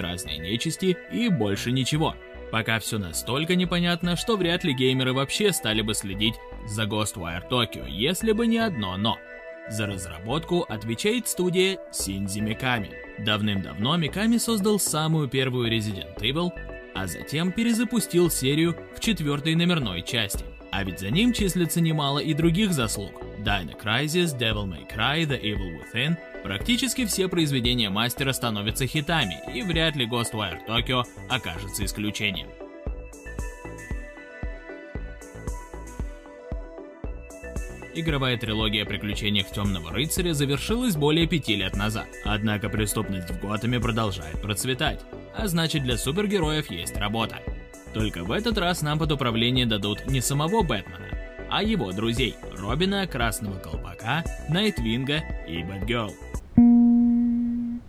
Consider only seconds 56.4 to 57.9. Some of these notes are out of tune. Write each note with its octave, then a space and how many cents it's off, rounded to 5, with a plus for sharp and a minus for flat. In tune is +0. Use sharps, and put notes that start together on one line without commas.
A#3 +35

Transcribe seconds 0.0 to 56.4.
разной нечисти и больше ничего. Пока все настолько непонятно, что вряд ли геймеры вообще стали бы следить за Ghostwire Tokyo, если бы не одно «но». За разработку отвечает студия Синдзи Миками. Давным-давно Миками создал самую первую Resident Evil, а затем перезапустил серию в четвертой номерной части. А ведь за ним числится немало и других заслуг. Dino Crisis, Devil May Cry, The Evil Within. Практически все произведения мастера становятся хитами, и вряд ли Ghostwire Tokyo окажется исключением. Игровая трилогия о приключениях Темного Рыцаря завершилась более пяти лет назад, однако преступность в Готэме продолжает процветать, а значит для супергероев есть работа. Только в этот раз нам под управление дадут не самого Бэтмена, а его друзей Робина, Красного Колпака, Найтвинга и Бэтгерл.